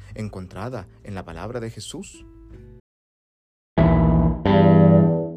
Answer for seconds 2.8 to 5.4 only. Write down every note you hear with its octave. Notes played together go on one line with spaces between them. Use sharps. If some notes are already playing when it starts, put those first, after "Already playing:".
A#1 D#2 E3
E2 G2